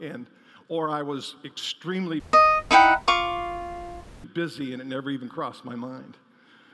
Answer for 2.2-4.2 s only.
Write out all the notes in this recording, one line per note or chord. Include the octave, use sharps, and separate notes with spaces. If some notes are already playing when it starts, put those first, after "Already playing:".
D#5
D#4 E4 F#5 G5
F4 C#6 D6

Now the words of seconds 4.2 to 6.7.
busy and it never even crossed my mind.